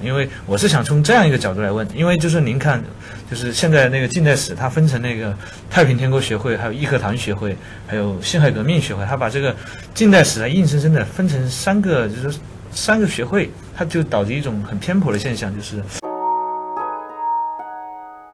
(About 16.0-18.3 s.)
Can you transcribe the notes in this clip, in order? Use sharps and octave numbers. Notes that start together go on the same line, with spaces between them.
F#3 D#4 A4 C#5
G#4 A4 B4 G#5
A#5
F#5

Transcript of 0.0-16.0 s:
因为我是想从这样一个角度来问，因为就是您看，就是现在那个近代史，它分成那个太平天国学会、还有义和团学会、还有辛亥革命学会，它把这个近代史啊硬生生的分成三个，就是三个学会，它就导致一种很偏颇的现象，就是